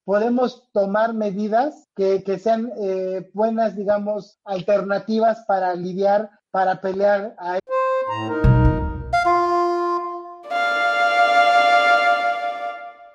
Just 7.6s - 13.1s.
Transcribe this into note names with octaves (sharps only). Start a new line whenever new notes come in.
C5
A2 A#5
D#4 A#4
B1
F2
F5
F4
D5 F5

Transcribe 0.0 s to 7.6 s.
Podemos tomar medidas que, que sean eh, buenas, digamos, alternativas para lidiar, para pelear a